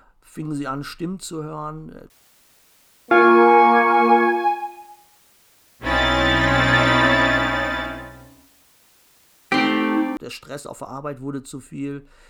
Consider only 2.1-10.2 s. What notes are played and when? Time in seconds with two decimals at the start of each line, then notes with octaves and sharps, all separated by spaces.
3.11 A#3 F4 G#5 C#6
5.83 B1 C4 C#4 D#4 E4 A6
9.52 A3 C4 D#4 G4 C6